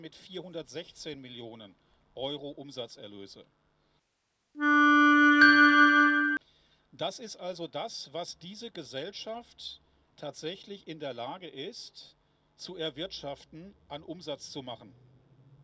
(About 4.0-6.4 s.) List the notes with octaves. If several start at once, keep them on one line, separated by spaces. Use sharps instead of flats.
D4
G6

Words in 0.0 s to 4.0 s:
mit 416 Millionen Euro Umsatzerlöse.